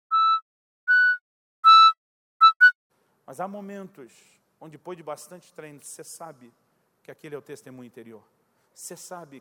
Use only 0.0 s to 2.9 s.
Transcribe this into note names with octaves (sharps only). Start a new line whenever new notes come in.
E6
F#6
E6
E6
F#6